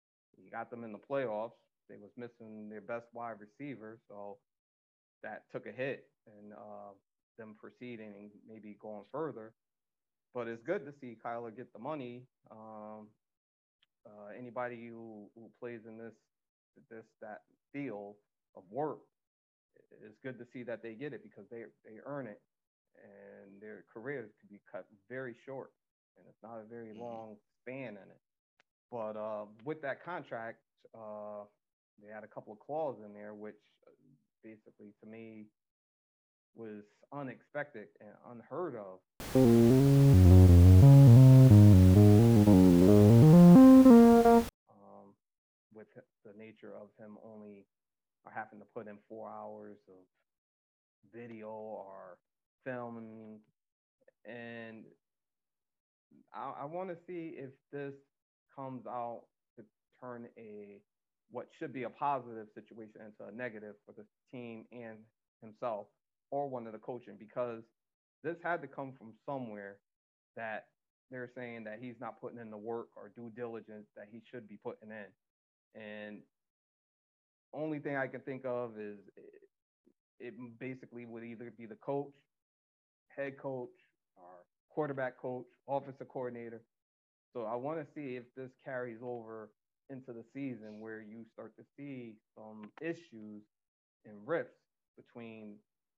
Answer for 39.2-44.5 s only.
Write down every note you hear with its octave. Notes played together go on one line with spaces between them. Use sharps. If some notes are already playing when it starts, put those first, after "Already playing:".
C3
A#2
C3
C#3
F#2
F2
F#2
F2
F#2
C#3
A#2
C3
G#2
F#2
G#2
A#2
G#2
G#2
F#2
F2
F#2
G#2
A#2
D#3
F3
C4
C4
A#3
A#3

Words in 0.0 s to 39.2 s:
He got them in the playoffs. They was missing their best wide receiver, so that took a hit and uh, them proceeding and maybe going further. But it's good to see Kyler get the money. Um, uh, anybody who, who plays in this this that field of work, it's good to see that they get it because they they earn it, and their careers could be cut very short, and it's not a very mm-hmm. long span in it. But uh, with that contract, uh, they had a couple of clauses in there, which uh, basically to me was unexpected and unheard of